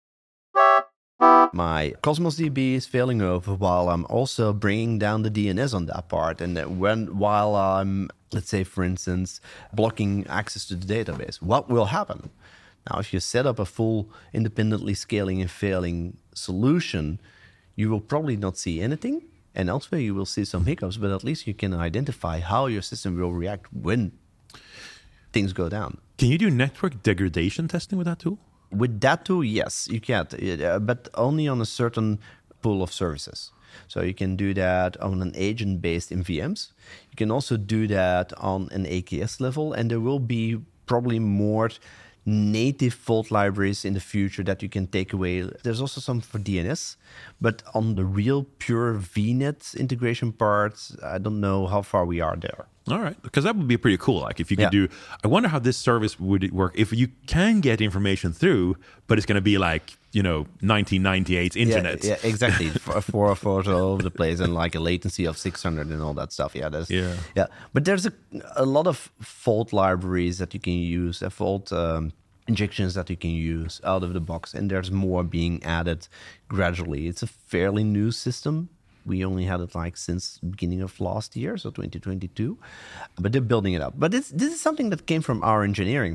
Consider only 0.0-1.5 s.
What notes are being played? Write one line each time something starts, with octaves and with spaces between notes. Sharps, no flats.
G4 C#5 E5
B3 E4 G4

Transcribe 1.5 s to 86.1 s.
my Cosmos DB is failing over while I'm also bringing down the DNS on that part. And that when while I'm, let's say, for instance, blocking access to the database, what will happen? Now, if you set up a full independently scaling and failing solution, you will probably not see anything. And elsewhere, you will see some hiccups, but at least you can identify how your system will react when things go down. Can you do network degradation testing with that tool? With that tool, yes, you can, uh, but only on a certain pool of services. So you can do that on an agent-based in VMs. You can also do that on an AKS level, and there will be probably more native fault libraries in the future that you can take away. There's also some for DNS, but on the real pure VNet integration part, I don't know how far we are there. All right, because that would be pretty cool. Like if you could Yeah. do, I wonder how this service would work if you can get information through, but it's going to be like you know 1998 internet. Yeah, yeah exactly. for, for a photo all over the place and like a latency of 600 and all that stuff. Yeah, that's, Yeah. yeah. But there's a, a lot of fault libraries that you can use, uh, fault um, injections that you can use out of the box, and there's more being added gradually. It's a fairly new system. We only had it like since beginning of last year, so 2022, but they're building it up. But it's, this is something that came from our engineering